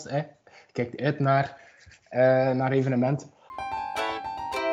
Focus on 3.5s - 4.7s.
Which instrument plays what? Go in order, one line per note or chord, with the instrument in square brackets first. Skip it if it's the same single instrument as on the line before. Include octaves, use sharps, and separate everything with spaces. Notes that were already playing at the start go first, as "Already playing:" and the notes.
Already playing: [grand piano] C6
G5
A5
G#5
[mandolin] E4 A4 C#5 F#5 [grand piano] G5
[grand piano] G5
A5
A#5
[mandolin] E4 G4 C5 [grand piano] A#5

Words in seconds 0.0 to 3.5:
Hè. Kijkt uit naar, uh, naar evenementen.